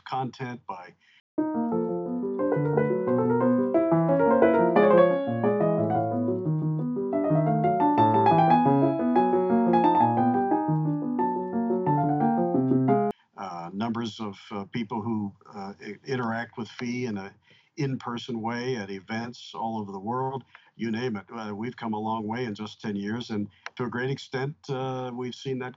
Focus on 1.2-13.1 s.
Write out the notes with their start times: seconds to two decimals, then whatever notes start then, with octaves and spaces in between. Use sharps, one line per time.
1.38 D#4
1.54 A#3
1.72 F3 A4
1.89 F3
2.06 B3
2.22 G3
2.39 D4 C5
2.52 D3 B4
2.65 A#4
2.73 A3 B4
2.90 F#3
3.07 B2 C5
3.18 A4
3.24 B2
3.30 A#4
3.40 B3 C5
3.58 G3
3.74 E4
3.91 E3
4.08 C#4
4.19 A#4
4.26 A#3 C5
4.42 E4 B4
4.54 A#4
4.59 F3
4.76 G#3 D5
4.83 C#5
4.90 F3 C5
4.98 C#5
5.10 C#4
5.27 A#2
5.43 G#3 D5
5.60 E3 D#5
5.77 A2 E5
5.90 F#5
5.95 A2 F5
6.11 B3
6.28 F#3
6.45 D#3
6.62 D#3
6.79 B3
6.96 G3
7.13 D4 E5
7.24 D#5
7.30 D#3
7.35 E5
7.46 A3 F5
7.64 F#3 F5
7.80 D4 A5
7.97 A2 A5
8.14 G3 A5
8.26 E3 G#5
8.38 G5
8.48 B3 G#5
8.65 C#3
8.82 E4
8.99 B3
9.16 F#3 G#5
9.33 F#3
9.50 A#3
9.66 F3
9.73 G#5
9.84 D#4 A5
9.95 A5
10.00 A#2 G#5
10.17 B3 G5
10.34 G3 G5
10.51 D#4 G#5
10.68 D#3
10.85 D4
11.02 B3
11.18 F#3 A5
11.36 F#3
11.53 A#3
11.70 F#3
11.86 D3 A5
11.97 F5
12.03 D3
12.09 F#5
12.20 A#3 G5
12.37 F3
12.54 C3
12.71 C3
12.88 G#3 F5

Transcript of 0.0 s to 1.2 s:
content, by